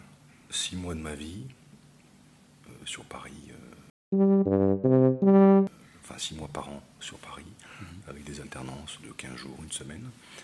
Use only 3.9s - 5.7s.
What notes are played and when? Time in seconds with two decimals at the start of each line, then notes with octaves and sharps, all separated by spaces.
4.12 G3
4.46 G2
4.84 C3
5.22 G3